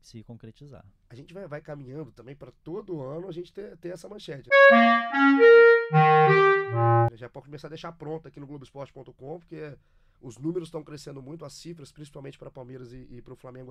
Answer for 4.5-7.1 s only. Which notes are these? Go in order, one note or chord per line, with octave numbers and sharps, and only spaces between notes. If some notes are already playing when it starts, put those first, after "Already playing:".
C#5
A#3
C#4
A#4
D#3
G4
A#2